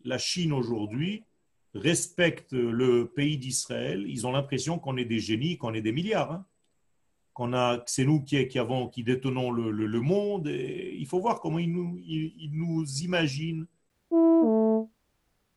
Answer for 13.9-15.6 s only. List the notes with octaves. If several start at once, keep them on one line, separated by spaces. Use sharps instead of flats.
E4
A3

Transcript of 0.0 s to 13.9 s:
La Chine aujourd'hui respecte le pays d'Israël. Ils ont l'impression qu'on est des génies, qu'on est des milliards. hein. A, c'est nous qui, avons, qui détenons le, monde. Il faut voir comment ils nous, imaginent.